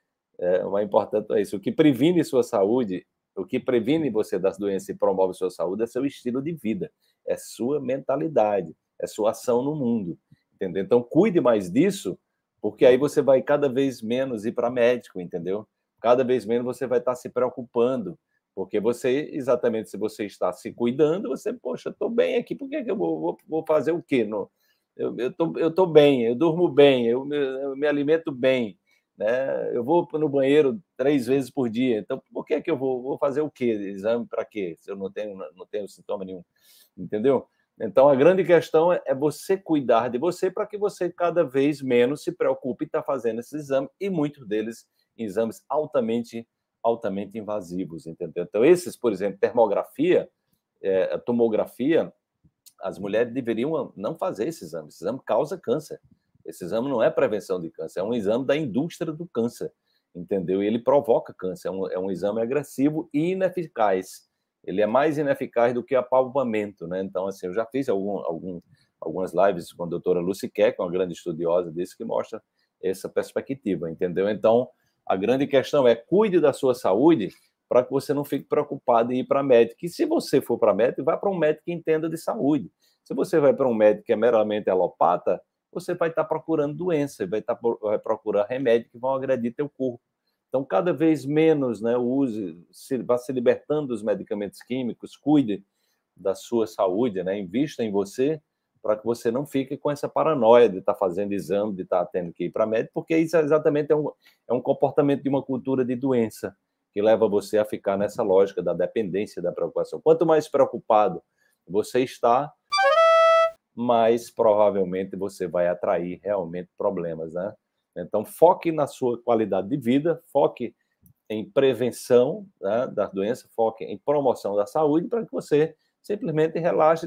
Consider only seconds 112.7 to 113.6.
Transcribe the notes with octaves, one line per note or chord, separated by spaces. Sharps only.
D6
G5
C#5
D#5
E5